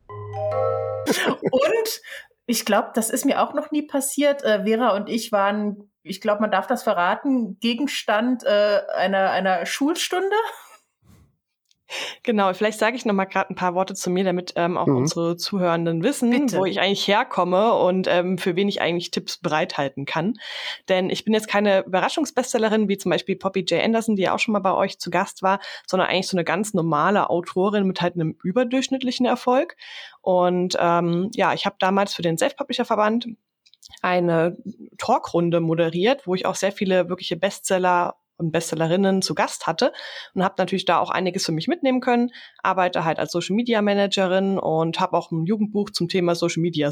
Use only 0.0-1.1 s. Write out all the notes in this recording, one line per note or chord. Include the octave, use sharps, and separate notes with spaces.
G#2
D#5 G5
A#4 C5 F5 C#6 E6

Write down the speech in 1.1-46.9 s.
und ich glaube, das ist mir auch noch nie passiert. Äh, Vera und ich waren ich glaube, man darf das verraten, Gegenstand äh, einer, einer Schulstunde. Genau, vielleicht sage ich noch mal gerade ein paar Worte zu mir, damit ähm, auch mhm. unsere Zuhörenden wissen, Bitte. wo ich eigentlich herkomme und ähm, für wen ich eigentlich Tipps bereithalten kann. Denn ich bin jetzt keine Überraschungsbestsellerin wie zum Beispiel Poppy J. Anderson, die ja auch schon mal bei euch zu Gast war, sondern eigentlich so eine ganz normale Autorin mit halt einem überdurchschnittlichen Erfolg. Und ähm, ja, ich habe damals für den Self-Publisher-Verband eine Talkrunde moderiert, wo ich auch sehr viele wirkliche Bestseller und Bestsellerinnen zu Gast hatte und habe natürlich da auch einiges für mich mitnehmen können. Arbeite halt als Social Media Managerin und habe auch ein Jugendbuch zum Thema Social Media